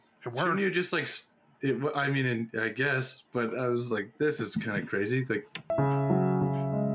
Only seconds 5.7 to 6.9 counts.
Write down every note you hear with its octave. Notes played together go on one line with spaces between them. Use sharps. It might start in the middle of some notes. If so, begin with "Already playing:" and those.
Already playing: E5
C#3
F#3
C#3
G#3